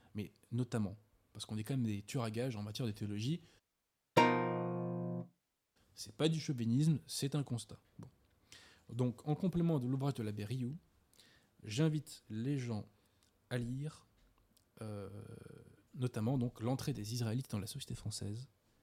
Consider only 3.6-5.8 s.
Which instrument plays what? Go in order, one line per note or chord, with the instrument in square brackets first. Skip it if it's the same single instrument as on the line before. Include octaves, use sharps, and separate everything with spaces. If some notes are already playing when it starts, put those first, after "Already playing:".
[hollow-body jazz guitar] B2 F3 D#4 A#4 A#5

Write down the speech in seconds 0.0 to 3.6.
mais notamment. Parce qu'on est quand même des tueurs à gages en matière de théologie.